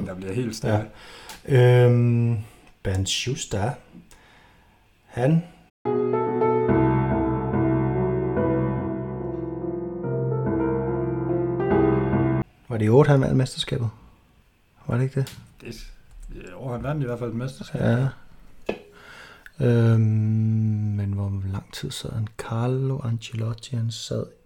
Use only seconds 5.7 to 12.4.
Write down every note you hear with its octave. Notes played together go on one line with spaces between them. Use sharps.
B2 G#4
A4
B2
A4
C2
C2
C2
F#3
C2 B4
C2
F3
F3
C3 A#4
A4
C2
A#4
F3
F3
G4
C2 G#4
C2